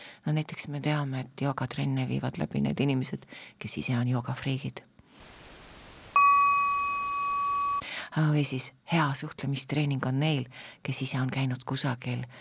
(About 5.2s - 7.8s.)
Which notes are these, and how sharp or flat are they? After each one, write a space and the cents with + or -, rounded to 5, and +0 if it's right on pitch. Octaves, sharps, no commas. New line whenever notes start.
C#6 +40